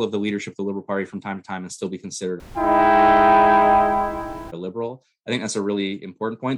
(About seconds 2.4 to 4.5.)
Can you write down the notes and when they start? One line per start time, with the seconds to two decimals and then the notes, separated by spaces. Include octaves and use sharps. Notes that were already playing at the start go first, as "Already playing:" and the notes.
2.57 G#3 D#4 E4 G5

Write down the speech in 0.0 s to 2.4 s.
of the leadership of the Liberal Party from time to time and still be considered